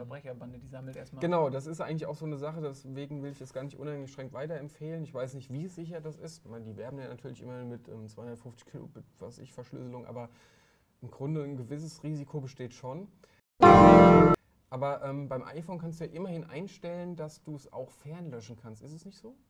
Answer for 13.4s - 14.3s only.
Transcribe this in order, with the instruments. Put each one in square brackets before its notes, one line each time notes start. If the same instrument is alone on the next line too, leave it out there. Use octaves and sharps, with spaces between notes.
[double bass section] F1 D#3 [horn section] G3 [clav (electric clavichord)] F4 [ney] A4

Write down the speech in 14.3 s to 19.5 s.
Aber ähm, beim iPhone kannst du ja immerhin einstellen, dass du es auch fernlöschen kannst. Ist es nicht so?